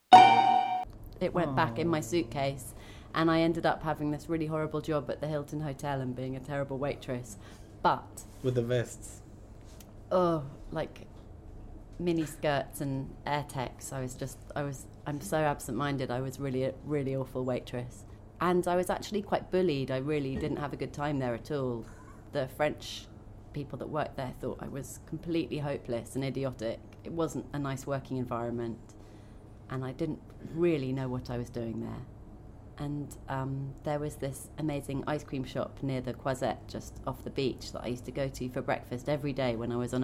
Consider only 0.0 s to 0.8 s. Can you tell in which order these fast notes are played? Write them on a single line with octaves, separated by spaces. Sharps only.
F#5 A#5 G5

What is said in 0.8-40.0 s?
it went back in my suitcase, and I ended up having this really horrible job at the Hilton Hotel and being a terrible waitress. But With the vests. oh, like mini skirts and AirTechs. I was just, I was, I'm so absent-minded. I was really, a really awful waitress, and I was actually quite bullied. I really didn't have a good time there at all. The French people that worked there thought I was completely hopeless and idiotic. It wasn't a nice working environment, and I didn't really know what I was doing there. And um, there was this amazing ice cream shop near the Croisette, just off the beach, that I used to go to for breakfast every day when I was on